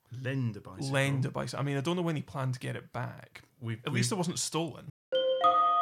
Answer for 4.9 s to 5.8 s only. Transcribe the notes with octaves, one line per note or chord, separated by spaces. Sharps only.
C5 G7
F5 D#6